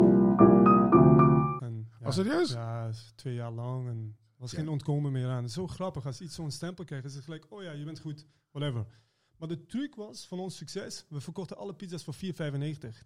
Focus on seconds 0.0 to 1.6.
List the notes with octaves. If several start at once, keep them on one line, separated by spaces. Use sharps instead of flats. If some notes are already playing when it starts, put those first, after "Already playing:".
Already playing: C2 A#2 F3
C2 A#2 F3 D6
D#6
D2 C3 F3 D6
D6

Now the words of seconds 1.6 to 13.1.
En, ja, Oh, serieus? Ja, twee jaar lang. En er was Ja. geen ontkomen meer aan. Het is zo grappig als iets zo'n stempel krijgt. is het gelijk, oh ja, je bent goed, whatever. Maar de truc was van ons succes, we verkochten alle pizza's voor 4,95.